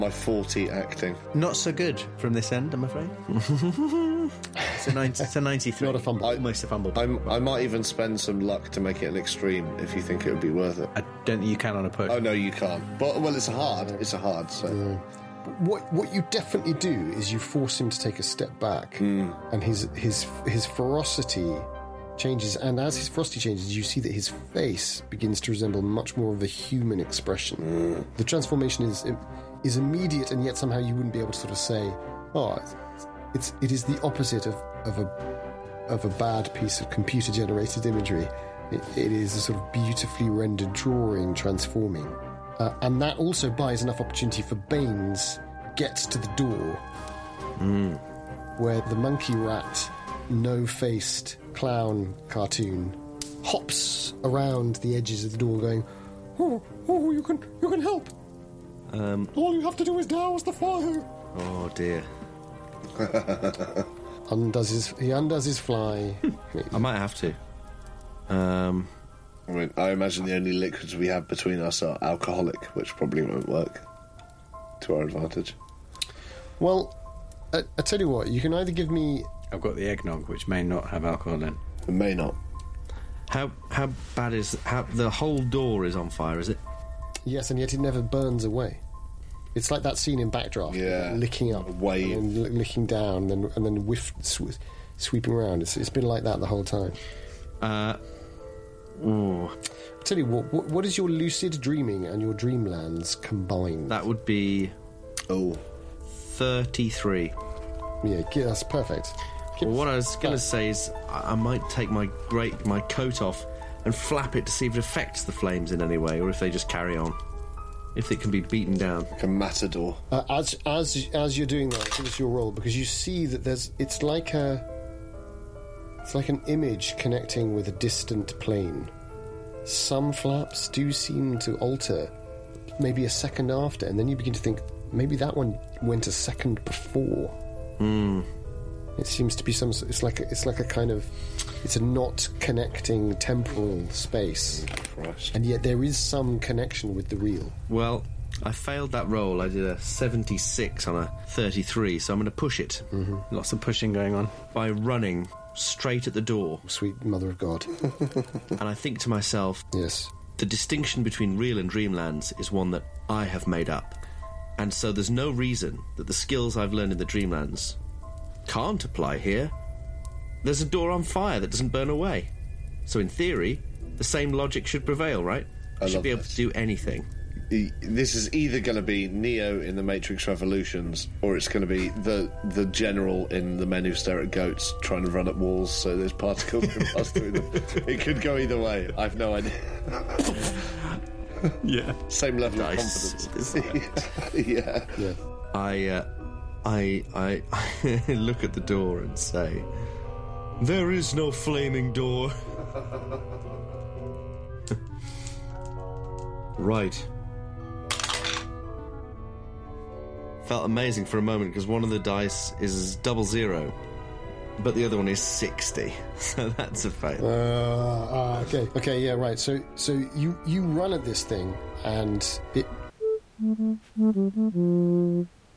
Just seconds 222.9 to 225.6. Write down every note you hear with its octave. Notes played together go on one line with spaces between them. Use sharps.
A4
A3
A3
A3
G3
A3
F3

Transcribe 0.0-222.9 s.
my 40 acting. Not so good from this end, I'm afraid. it's, a 90, it's a 93. Not a fumble. Almost a fumble. I'm, I might even spend some luck to make it an extreme if you think it would be worth it. I don't think you can on a push. Oh, no, you can't. But, well, it's a hard. It's a hard, so. What what you definitely do is you force him to take a step back, Hmm. and his his his ferocity changes. And as his ferocity changes, you see that his face begins to resemble much more of a human expression. Hmm. The transformation is is immediate, and yet somehow you wouldn't be able to sort of say, "Oh, it's, it's it is the opposite of of a of a bad piece of computer generated imagery. It, it is a sort of beautifully rendered drawing transforming. Uh, and that also buys enough opportunity for Baines gets to the door where the monkey rat, no faced clown cartoon hops around the edges of the door going, Oh, oh, you can, you can help. Um, All you have to do is douse the fire. oh dear. Undoes his, he undoes his fly. I might have to. Um, I mean, I imagine the only liquids we have between us are alcoholic, which probably won't work to our advantage. well, I, I tell you what, you can either give me I've got the eggnog, which may not have alcohol in. It may not. how how bad is how the whole door is on fire? Is it? Yes, and yet it never burns away. It's like that scene in Backdraft, Yeah. licking up, A wave. and then licking down, and then and then whiff, sw- sweeping around. It's, it's been like that the whole time. Uh, ooh. Tell you what, what, what is your lucid dreaming and your dreamlands combined? That would be Oh, 33. yeah, that's perfect. Well, what I was going to say is I, I might take my great my coat off and flap it to see if it affects the flames in any way, or if they just carry on. If it can be beaten down. like a matador. Uh, as as as you're doing that, it's your roll because you see that there's it's like a it's like an image connecting with a distant plane. Some flaps do seem to alter, maybe a second after, and then you begin to think maybe that one went a second before. Hmm. It seems to be some. It's like a, it's like a kind of it's a not connecting temporal space, hmm, Christ. and yet there is some connection with the real. Well, I failed that roll. I did a 76 on a 33, so I'm going to push it mm-hmm. Lots of pushing going on. by running straight at the door. Sweet Mother of God. And I think to myself, yes. the distinction between real and dreamlands is one that I have made up. And so there's no reason that the skills I've learned in the dreamlands can't apply here. There's a door on fire that doesn't burn away. So in theory, the same logic should prevail, right? I should be able to do anything. This is either going to be Neo in the Matrix Revolutions, or it's going to be the the general in the Men Who Stare at Goats trying to run up walls so there's particles can pass through them. It could go either way. I've no idea. Yeah. Same level Nice. of confidence. yeah. Yeah. I, uh, I, I, look at the door and say, "There is no flaming door." right. Felt amazing for a moment because one of the dice is double zero, but the other one is sixty, so that's a fail. Uh, ah, okay. Okay. Yeah. Right. So, so you you run at this thing, and it